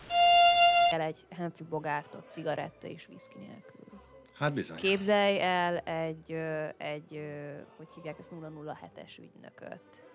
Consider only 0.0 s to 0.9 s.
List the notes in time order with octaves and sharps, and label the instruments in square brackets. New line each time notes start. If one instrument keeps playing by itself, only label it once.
[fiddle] F5